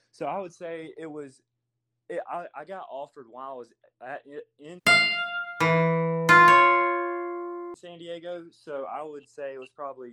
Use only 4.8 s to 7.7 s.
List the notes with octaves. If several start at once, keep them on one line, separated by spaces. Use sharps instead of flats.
F5
E3
F4
C#5